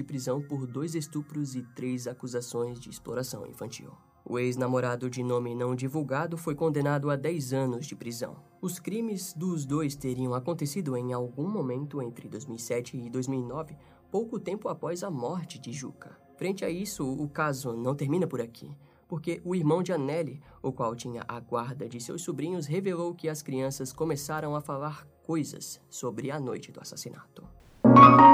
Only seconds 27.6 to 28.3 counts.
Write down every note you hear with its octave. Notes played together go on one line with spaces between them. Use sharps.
B2 A#3 C#4
C#6
D#6
C#6
C#4 A#5